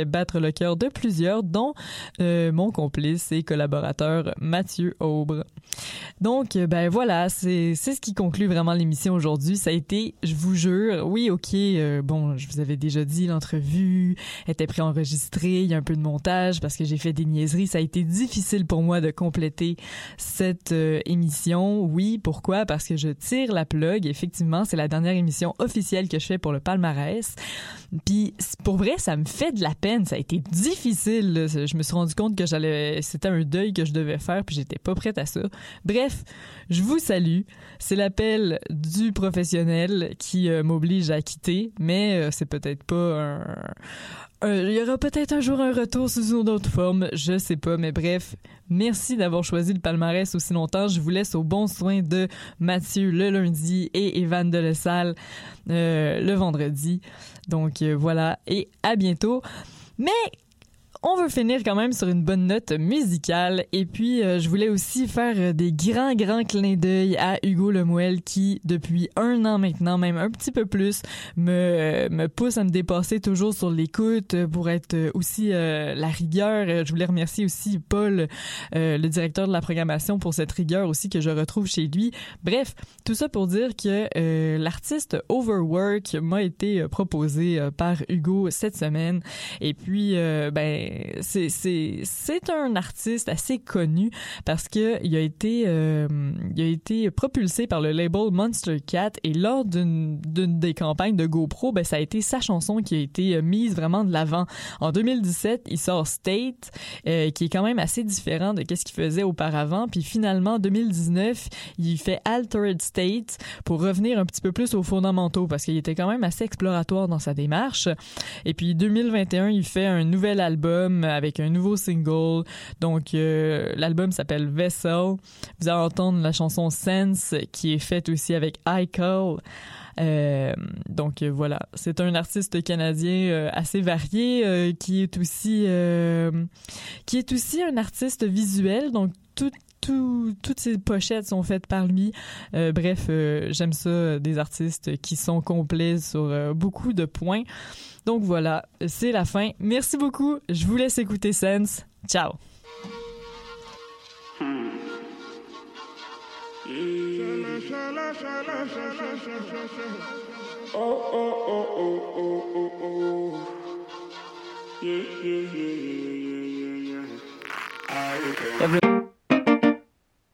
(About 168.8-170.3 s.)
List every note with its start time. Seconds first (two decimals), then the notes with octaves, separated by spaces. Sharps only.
168.83 G3 A#3
169.31 C4 D#4
169.47 A#3 D4
169.63 A#3 D4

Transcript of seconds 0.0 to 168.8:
battre le cœur de plusieurs, dont euh, mon complice et collaborateur Mathieu Aubre. Donc, ben voilà, c'est ce qui conclut vraiment l'émission aujourd'hui. Ça a été, je vous jure, oui, ok, euh, bon, je vous avais déjà dit, l'entrevue était préenregistrée, il y a un peu de montage parce que j'ai fait des niaiseries. Ça a été difficile pour moi de compléter cette euh, émission. Oui, pourquoi? Parce que je tire la plug. Effectivement, c'est la dernière émission officielle que je fais pour le palmarès. Puis, pour vrai, ça me fait de la peine. Ça a été difficile. Je me suis rendu compte que j'allais, c'était un deuil que je devais faire, puis j'étais pas prête à ça. Bref, je vous salue. C'est du professionnel qui euh, m'oblige à quitter, mais euh, c'est peut-être pas un, il y aura peut-être un jour un retour sous une autre forme, je sais pas, mais bref, merci d'avoir choisi le palmarès aussi longtemps. Je vous laisse au bon soin de Mathieu le lundi et Evan de Salle euh, le vendredi. Donc voilà, et à bientôt. Mais on veut finir quand même sur une bonne note musicale. Et puis, euh, je voulais aussi faire euh, des grands, grands clins d'œil à Hugo Lemuel qui, depuis un an maintenant, même un petit peu plus, me, euh, me pousse à me dépasser toujours sur l'écoute pour être aussi la rigueur. Je voulais remercier aussi Paul, le directeur de la programmation, pour cette rigueur aussi que je retrouve chez lui. Bref, tout ça pour dire que l'artiste Overwork m'a été proposé par Hugo cette semaine. Et puis, ben c'est c'est c'est un artiste assez connu parce que il a été euh, il a été propulsé par le label Monster Cat et lors d'une d'une des campagnes de GoPro, ben ça a été sa chanson qui a été euh, mise vraiment de l'avant. En 2017, il sort State euh, qui est quand même assez différent de qu'est-ce qu'il faisait auparavant, puis finalement en 2019, il fait Altered State pour revenir un petit peu plus aux fondamentaux parce qu'il était quand même assez exploratoire dans sa démarche. Et puis 2021, il fait un nouvel album avec un nouveau single. Donc euh, l'album s'appelle Vessel. Vous allez entendre la chanson Sense qui est faite aussi avec Icol. Euh, donc euh, voilà, c'est un artiste canadien assez varié qui est aussi qui est aussi un artiste visuel. Donc tout toutes ces pochettes sont faites par lui. bref, j'aime ça des artistes qui sont complets sur beaucoup de points. Donc voilà, c'est la fin. Merci beaucoup. Je vous laisse écouter Sense. Ciao. Every